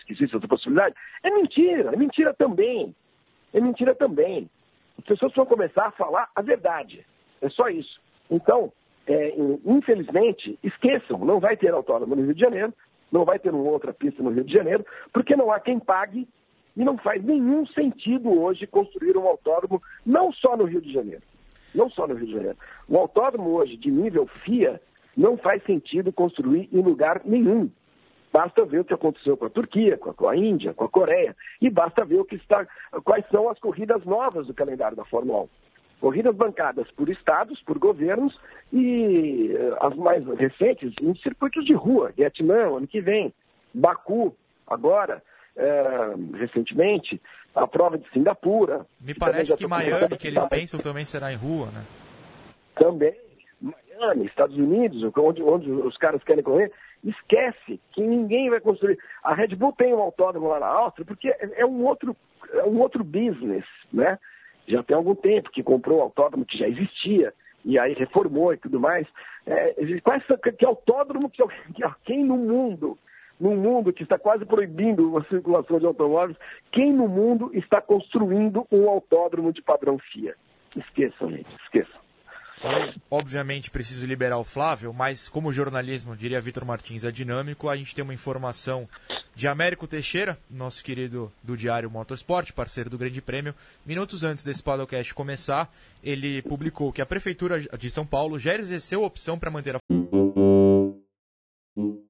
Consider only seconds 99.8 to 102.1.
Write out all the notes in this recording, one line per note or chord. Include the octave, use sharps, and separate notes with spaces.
F2
G2
G2
G#2